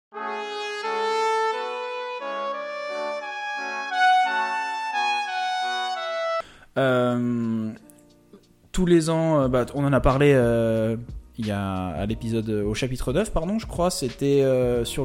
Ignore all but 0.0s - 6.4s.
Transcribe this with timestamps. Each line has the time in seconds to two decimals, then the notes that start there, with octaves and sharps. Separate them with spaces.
0.14 A3 C#4 F#4 G#4
0.83 G#3 C#4 F#4 A4
1.51 B3 F#4 B4
2.19 G#3 C#4 E4 C#5
2.54 D5
2.88 A3 D4 F#4
3.22 G#5
3.57 A3 C#4 F#4
3.92 F#5
4.25 A3 C#4 F#4 A5
4.93 B3 F#4 G#5
5.28 F#5
5.62 B3 F#4
5.96 E5